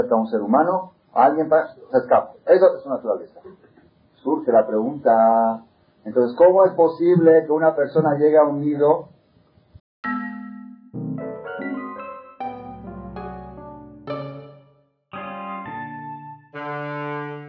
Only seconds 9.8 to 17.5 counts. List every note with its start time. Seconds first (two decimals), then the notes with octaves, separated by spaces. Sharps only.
10.04 G#3 B3 E6
10.94 B2 D#3 F#3 A3 C4
11.18 A4 B4 C5 D5 E5
11.44 A#4 C#5 F#5 F6 F#6
11.59 G#3 C4 C#4 F#4 B6
11.74 C6 D#6
11.96 C5 C#5 C6 E6
12.40 C2 A2 F#3 B3 G5
12.84 G3 F4
13.16 F#4 G#4 D5 G#5
13.57 D4
14.07 C#3 C#4 A4 D5
15.13 G3 C#4 F4 D#6
15.66 A#2 D3 A5
16.54 D3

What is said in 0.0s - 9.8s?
acerca a un ser humano, alguien se escapa. Eso es su naturaleza. Surge la pregunta, entonces, ¿cómo es posible que una persona llegue a un nido